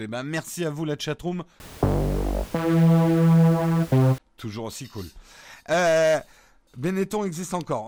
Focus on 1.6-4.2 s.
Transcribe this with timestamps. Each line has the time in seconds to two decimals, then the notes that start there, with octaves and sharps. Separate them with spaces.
1.83 G1
2.54 E3
3.92 C3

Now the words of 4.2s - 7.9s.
toujours aussi cool. Euh, Benetton existe encore.